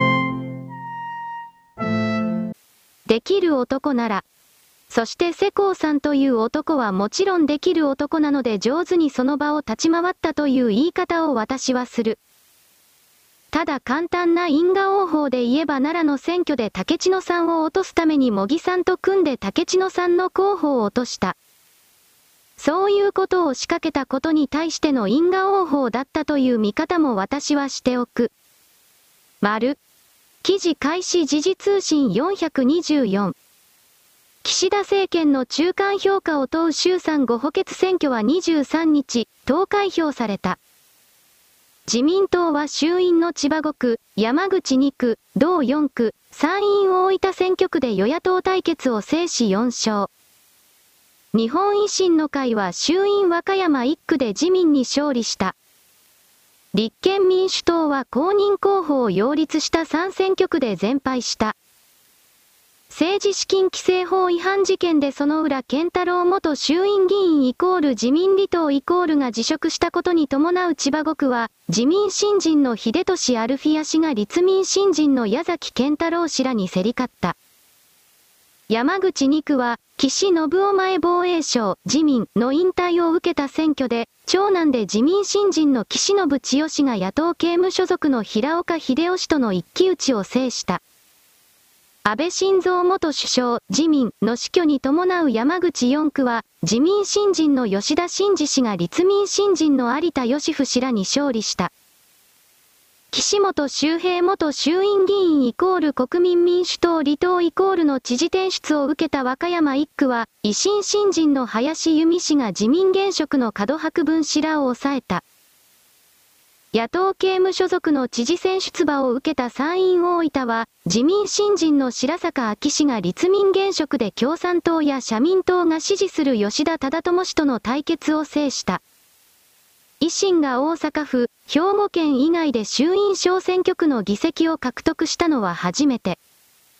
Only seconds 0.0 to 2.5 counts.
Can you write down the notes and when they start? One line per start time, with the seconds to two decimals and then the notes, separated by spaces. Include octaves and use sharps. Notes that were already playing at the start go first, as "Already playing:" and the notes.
Already playing: C3 F3 A3 C4 C6
0.70 A#5
1.80 A2 F3 A3 E5